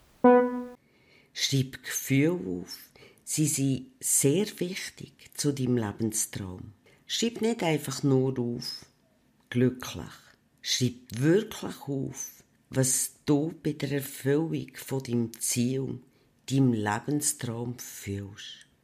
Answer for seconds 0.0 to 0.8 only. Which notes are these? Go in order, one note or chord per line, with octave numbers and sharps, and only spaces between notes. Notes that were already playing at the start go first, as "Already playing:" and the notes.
B3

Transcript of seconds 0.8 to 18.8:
Schreib Gefühle auf. Sie sind sehr wichtig zu deinem Lebenstraum. Schreib nicht einfach nur auf, glücklich. Schreib wirklich auf, was du bei der Erfüllung von deinem Ziel, deinem Lebenstraum fühlst.